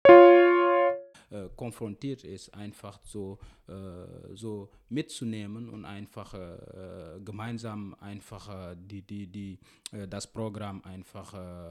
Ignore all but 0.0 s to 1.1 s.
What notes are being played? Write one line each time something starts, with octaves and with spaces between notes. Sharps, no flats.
F4 C#5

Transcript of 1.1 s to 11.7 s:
äh, äh konfrontiert ist, einfach so, äh, so mitzunehmen und einfach äh, gemeinsam einfach äh, die, die, die, das Programm einfach